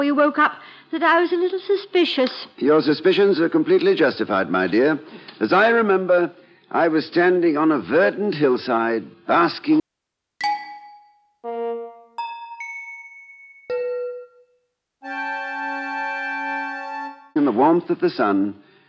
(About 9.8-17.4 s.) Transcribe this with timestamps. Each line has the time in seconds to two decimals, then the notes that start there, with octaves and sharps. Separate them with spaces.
10.41 G#5 B6
11.44 A#3
12.18 A#5
12.60 C#7
13.70 B4
15.04 C#4 G5 A5